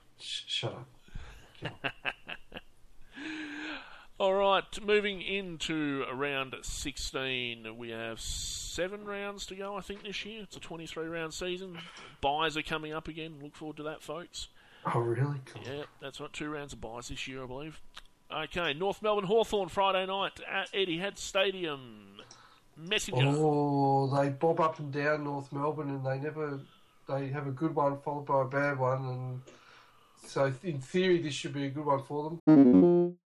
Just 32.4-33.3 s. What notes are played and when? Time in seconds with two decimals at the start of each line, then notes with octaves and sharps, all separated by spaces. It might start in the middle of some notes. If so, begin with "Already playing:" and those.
32.47 D#3
32.56 C#3
32.64 B2
32.73 F#2
32.81 F3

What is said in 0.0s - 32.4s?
shut up. All right, moving into round 16, we have seven rounds to go, I think, this year. It's a 23 round season. Buys are coming up again. Look forward to that, folks. Oh, really? Cool. Yeah, that's right. Two rounds of buys this year, I believe. Okay, North Melbourne Hawthorn Friday night at Etihad Stadium. Messenger. Oh, they bob up and down North Melbourne, and they never they have a good one followed by a bad one, and so in theory this should be a good one for them.